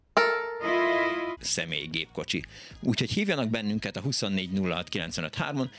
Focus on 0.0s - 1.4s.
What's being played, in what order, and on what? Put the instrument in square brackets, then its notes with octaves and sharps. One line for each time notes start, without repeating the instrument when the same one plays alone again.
[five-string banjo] A4 A#4
[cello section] E4 F4 D#5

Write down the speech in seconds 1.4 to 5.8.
személygépkocsi. Úgyhogy hívjanak bennünket a 2406953-on,